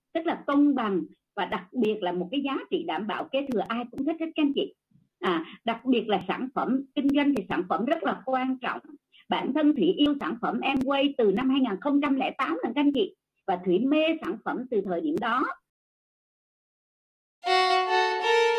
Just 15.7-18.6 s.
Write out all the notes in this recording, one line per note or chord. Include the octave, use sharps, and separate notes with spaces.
F#4 F5
F#4 A4
A4 A#4